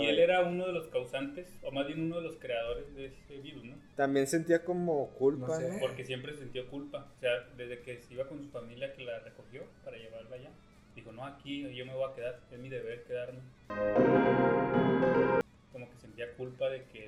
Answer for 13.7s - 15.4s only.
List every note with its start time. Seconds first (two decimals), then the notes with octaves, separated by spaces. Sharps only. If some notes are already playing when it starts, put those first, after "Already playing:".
Already playing: G#2 G#3 C5 D#5
13.95 C2 C3 D#3 A#3 F4 C5
14.05 A#4
14.15 G#4
14.25 A#4
14.74 C2 C3 F3 G#3 G#4
15.02 C5
15.14 A#4